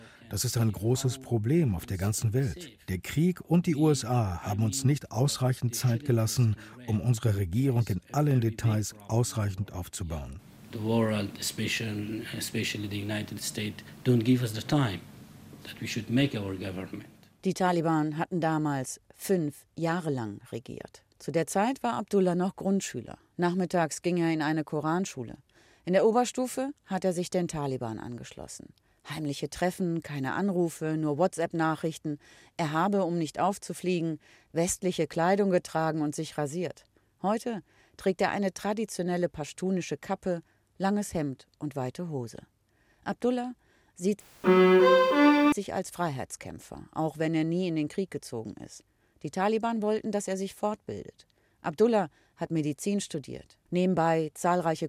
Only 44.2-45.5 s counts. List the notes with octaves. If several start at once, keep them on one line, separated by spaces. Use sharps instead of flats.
F#3
C5
D4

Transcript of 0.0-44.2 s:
Das ist ein großes Problem auf der ganzen Welt. Der Krieg und die USA haben uns nicht ausreichend Zeit gelassen, um unsere Regierung in allen Details ausreichend aufzubauen the world, especially, especially the United States, don't give us the time that we should make our government. Die Taliban hatten damals fünf Jahre lang regiert. Zu der Zeit war Abdullah noch Grundschüler. Nachmittags ging er in eine Koranschule. In der Oberstufe hat er sich den Taliban angeschlossen. Heimliche Treffen, keine Anrufe, nur WhatsApp-Nachrichten. Er habe, um nicht aufzufliegen, westliche Kleidung getragen und sich rasiert. Heute trägt er eine traditionelle pashtunische Kappe, langes Hemd und weite Hose. Abdullah sieht